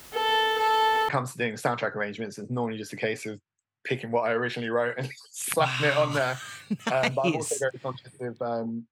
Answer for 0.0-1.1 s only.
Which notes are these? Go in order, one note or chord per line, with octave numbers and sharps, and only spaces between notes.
A4
A4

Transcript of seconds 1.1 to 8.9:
comes to doing soundtrack arrangements, it's normally just a case of picking what I originally wrote and slapping it on there. Um, but I'm also very conscious of um,